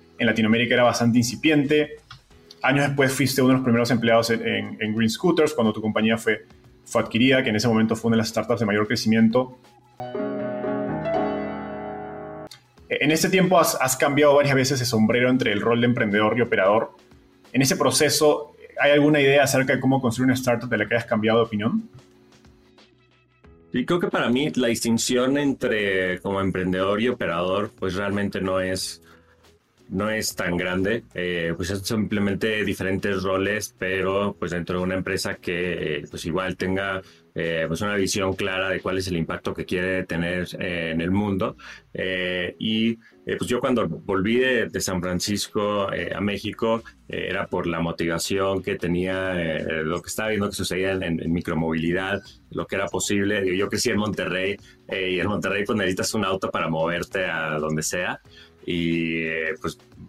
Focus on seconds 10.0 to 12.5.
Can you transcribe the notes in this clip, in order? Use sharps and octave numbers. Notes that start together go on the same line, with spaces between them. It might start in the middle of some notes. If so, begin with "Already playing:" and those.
Already playing: B2 F#5
G#3 C#4
B2
G#3 C#4
D#2
E5
D#3 G#3 C#4 F#5